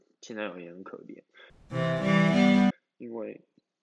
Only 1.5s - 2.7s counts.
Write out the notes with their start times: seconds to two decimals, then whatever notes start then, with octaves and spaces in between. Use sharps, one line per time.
1.71 C3 E3
2.01 E3 G3
2.32 G3 B3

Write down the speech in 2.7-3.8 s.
因为